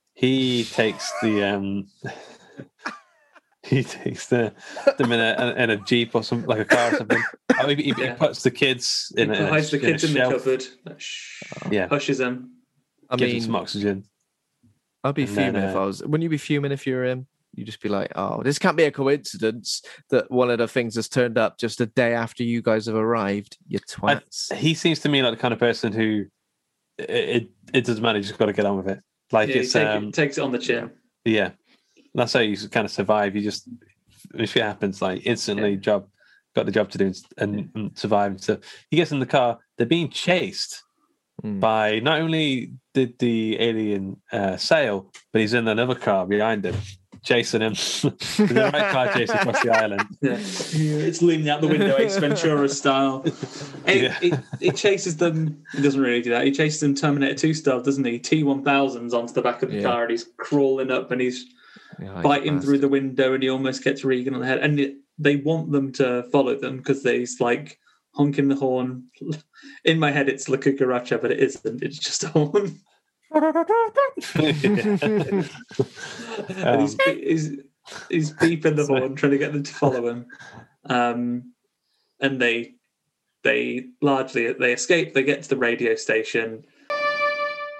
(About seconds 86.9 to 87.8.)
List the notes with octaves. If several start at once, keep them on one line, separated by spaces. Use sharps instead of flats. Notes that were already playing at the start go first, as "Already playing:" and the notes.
Already playing: D5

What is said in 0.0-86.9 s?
He takes the um, he takes the them in a in a jeep or something like a car or something. Oh, he, he- he Yeah. puts the kids in he a, hides the in a kids in the shelf. cupboard, like, shh, Yeah, hushes them. I gives them mean, some oxygen. I'd be and then, fuming if uh, I was. Wouldn't you be fuming if you were him? You'd just be like, "Oh, this can't be a coincidence that one of the things has turned up just a day after you guys have arrived." You I- twats. he seems to me like the kind of person who it it, it doesn't matter. You just got to get on with it. Like Yeah, it's take um it, takes it on the chin. yeah, that's how you kind of survive. You just if it happens, like instantly Yeah. job got the job to do and, and survive. So he gets in the car. They're being chased Hmm. by not only did the alien uh, sail, but he's in another car behind him, chasing him. There's a right car chase across the island. Yeah. It's leaning out the window, Ace Ventura style. It, Yeah. it, it chases them. He doesn't really do that. He chases them Terminator 2 style, doesn't he? T1000s onto the back of the Yeah. car and he's crawling up and he's Yeah, you biting through the window and he almost gets Regan on the head. And it, they want them to follow them because he's like honking the horn. In my head, it's La Cucaracha, but it isn't. It's just a horn. and he's, Um, he's, he's beeping the horn, trying to get them to follow him. Um, and they they largely they escape. They get to the radio station.